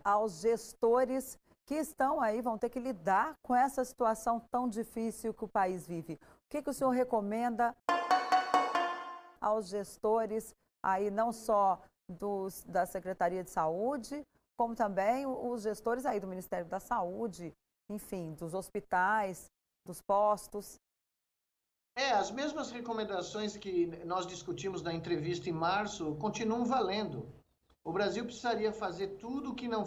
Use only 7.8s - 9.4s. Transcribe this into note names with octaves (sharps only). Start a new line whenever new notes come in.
F4
F#4
F#4
F#4
F4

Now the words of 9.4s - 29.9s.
aos gestores aí, não só dos, da Secretaria de Saúde, como também os gestores aí do Ministério da Saúde, enfim, dos hospitais, dos postos? É, as mesmas recomendações que nós discutimos na entrevista em março continuam valendo. O Brasil precisaria fazer tudo o que não